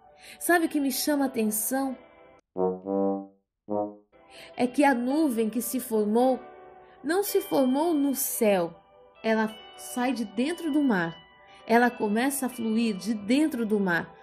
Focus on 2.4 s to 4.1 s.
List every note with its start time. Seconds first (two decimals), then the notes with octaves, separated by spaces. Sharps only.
2.57 F#2
2.85 G2
3.69 G#2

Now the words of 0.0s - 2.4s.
Sabe o que me chama a atenção?